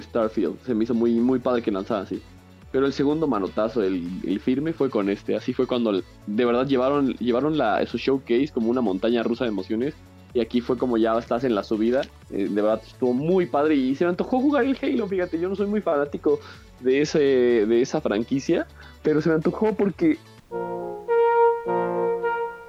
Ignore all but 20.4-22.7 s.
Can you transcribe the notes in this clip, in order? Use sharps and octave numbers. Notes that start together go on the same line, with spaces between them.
A#2 F3 A#4
G#4
A#4
A#2 F3 A#4
A#4
A#4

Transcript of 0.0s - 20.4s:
Starfield. Se me hizo muy, muy padre que lanzara así. Pero el segundo manotazo, el, firme, fue con este. Así fue cuando de verdad llevaron, llevaron su showcase como una montaña rusa de emociones. Y aquí fue como ya estás en la subida. Eh, de verdad estuvo muy padre. Y se me antojó jugar el Halo. Fíjate, yo no soy muy fanático de, ese, de esa franquicia. Pero se me antojó porque